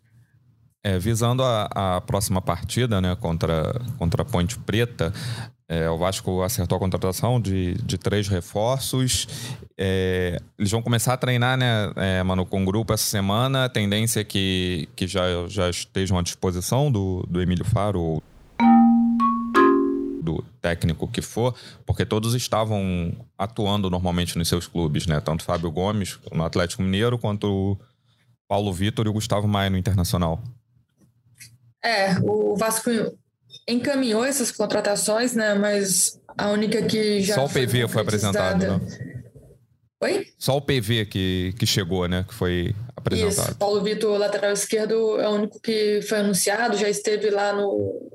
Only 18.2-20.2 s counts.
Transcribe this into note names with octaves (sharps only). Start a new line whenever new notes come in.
A#3 G5
C#6
C#4 F4 G4 C6 D#6 G#6